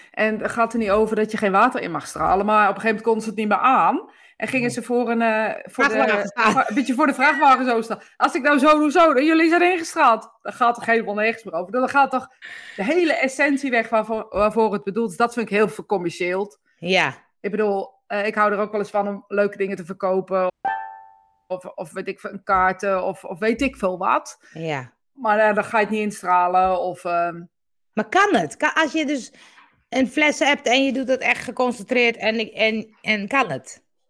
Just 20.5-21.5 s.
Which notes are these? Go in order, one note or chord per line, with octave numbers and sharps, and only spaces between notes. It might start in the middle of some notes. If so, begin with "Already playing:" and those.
G5 A5